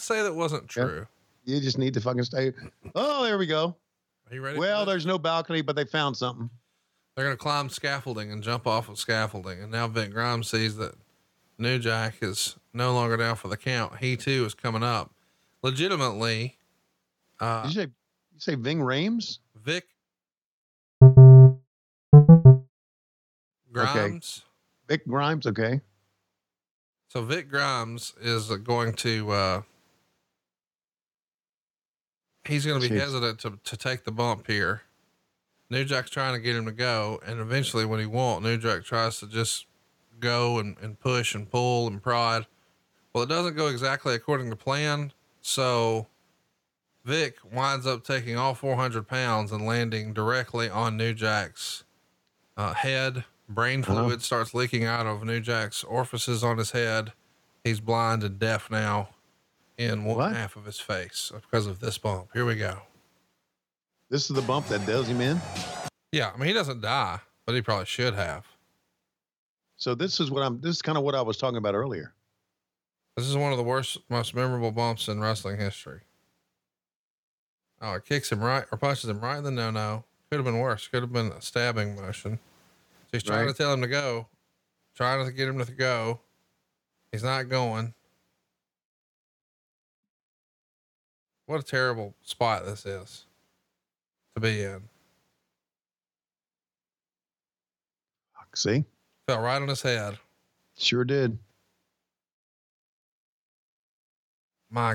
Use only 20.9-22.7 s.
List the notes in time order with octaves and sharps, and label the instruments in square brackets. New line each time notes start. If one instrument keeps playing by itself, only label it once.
[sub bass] C3
C3
D3
E3
C3